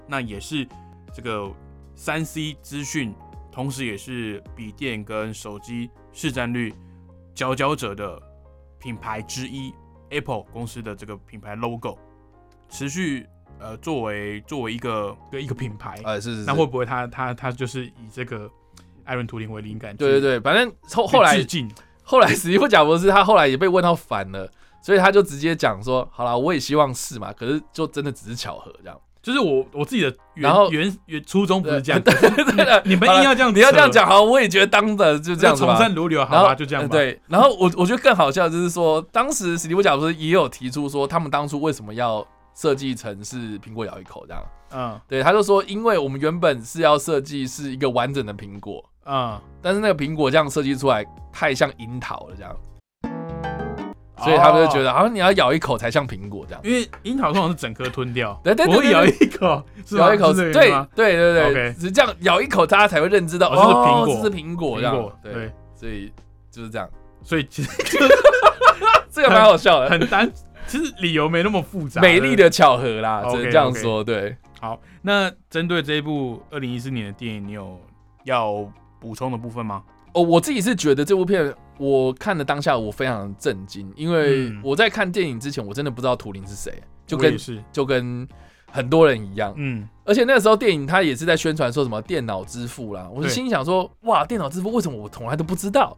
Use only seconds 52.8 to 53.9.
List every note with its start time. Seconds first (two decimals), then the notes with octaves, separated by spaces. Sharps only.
53.04 E3 A#3 C#4 A5
53.29 C#2
53.44 A4 B4 G5
53.59 A3 A#3 G#4 G5
53.78 G3 D4 D#4 F#4